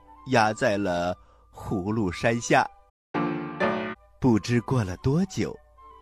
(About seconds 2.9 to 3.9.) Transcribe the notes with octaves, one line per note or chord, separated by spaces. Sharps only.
D#2 D3 F3
B1 A2 F#3 D5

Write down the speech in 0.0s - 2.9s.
压在了葫芦山下。